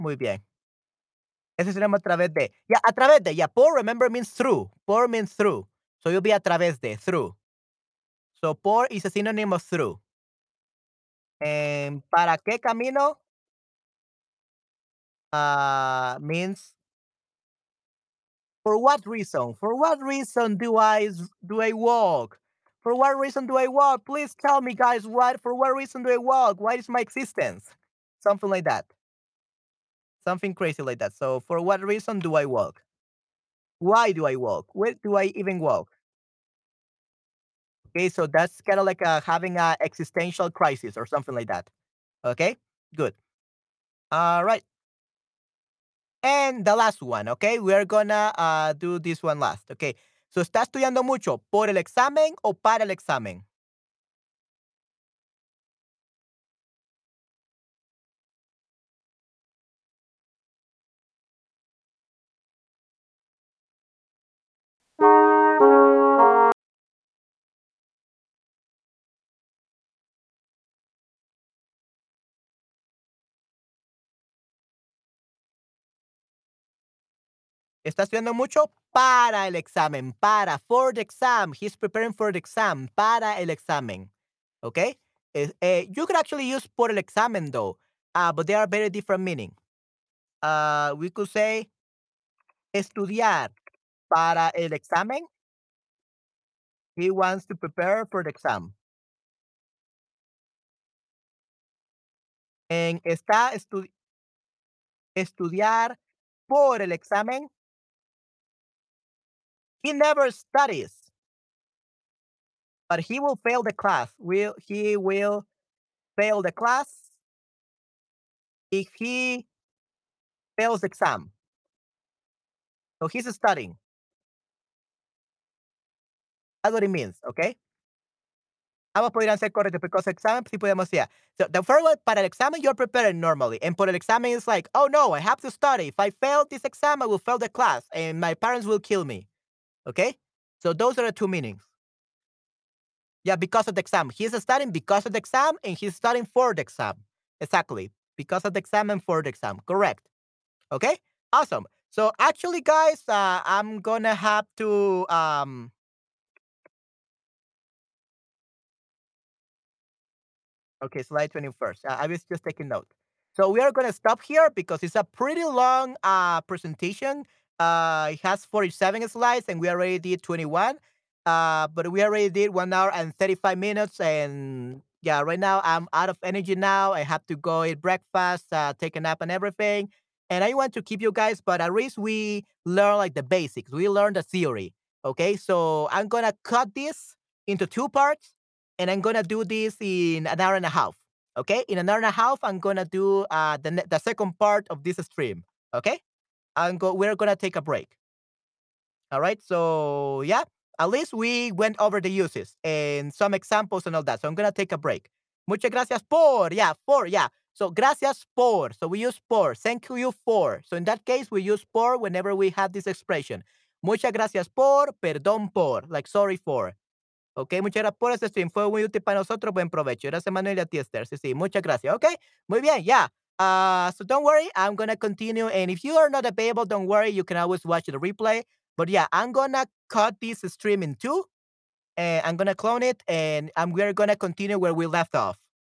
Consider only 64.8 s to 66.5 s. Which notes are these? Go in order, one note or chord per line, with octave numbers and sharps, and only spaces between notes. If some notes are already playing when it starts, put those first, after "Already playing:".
D#4 G#4 F#5 C#6
C#4 G#4 F#5 C#6
A#3 G#4 F#5 A#5 C#6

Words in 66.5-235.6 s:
Está estudiando mucho para el examen, para, for the exam. He's preparing for the exam, para el examen. Okay? Eh, you could actually use por el examen though, uh, but they are very different meaning. Uh, we could say estudiar para el examen. He wants to prepare for the exam. En está estu- estudiar por el examen. He never studies, but he will fail the class. Will he will fail the class if he fails exam. So he's studying. That's what it means, okay? Ambos podrían ser correctos because examen sí podemos decir. So the first one, para el examen, you're prepared normally. And por el examen, it's like, oh no, I have to study. If I fail this exam, I will fail the class and my parents will kill me. Okay? So those are the two meanings. Yeah, because of the exam. He's studying because of the exam and he's studying for the exam. Exactly. Because of the exam and for the exam. Correct. Okay? Awesome. So actually, guys, uh, I'm gonna have to um Okay, slide 21st. Uh, I was just taking note. So we are going to stop here because it's a pretty long uh, presentation. Uh, it has 47 slides and we already did 21. Uh, but we already did one hour and 35 minutes. And yeah, right now I'm out of energy now. I have to go eat breakfast, uh, take a nap and everything. And I want to keep you guys, but at least we learn like the basics. We learn the theory. Okay, so I'm to cut this into two parts and I'm gonna do this in an hour and a half. Okay, in an hour and a half, I'm gonna do uh, the the second part of this stream. Okay, I'm go. We're gonna take a break. All right. So yeah, at least we went over the uses and some examples and all that. So I'm gonna take a break. Muchas gracias por. Yeah, for. Yeah. So gracias por. So we use por. Thank you for. So in that case, we use por whenever we have this expression. Muchas gracias por. Perdón por. Like sorry for. Ok, muchas gracias por este stream. Fue muy útil para nosotros. Buen provecho. Gracias, Manuel y a ti, Esther. Sí, sí, muchas gracias. Ok, muy bien, ya. Yeah. Uh, so don't worry, I'm gonna continue. And if you are not available, don't worry, you can always watch the replay. But yeah, I'm gonna cut this stream in two, and I'm gonna clone it, and I'm we're gonna continue where we left off.